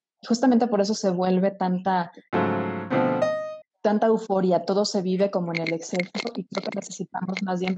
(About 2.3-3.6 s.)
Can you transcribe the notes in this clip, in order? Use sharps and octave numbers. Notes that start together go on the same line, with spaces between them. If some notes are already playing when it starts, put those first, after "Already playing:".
G#2 C#3 F3 F#3 A3
B2 D3 F3 A3 B3 C4
D#5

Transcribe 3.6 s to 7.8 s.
tanta euforia, todo se vive como en el exceso y creo que necesitamos más bien